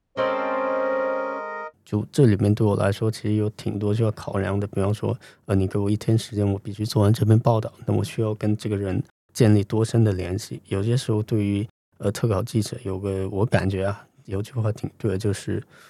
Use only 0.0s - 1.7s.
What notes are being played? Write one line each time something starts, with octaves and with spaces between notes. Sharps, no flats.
G#3 C4 C#4 A4 A#4 C5 D#5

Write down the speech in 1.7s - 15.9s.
就这里面对我来说，其实有挺多需要考量的。比方说，呃，你给我一天时间，我必须做完这篇报道，那我需要跟这个人建立多深的联系。有些时候，对于呃特稿记者，有个我感觉啊，有句话挺对，就是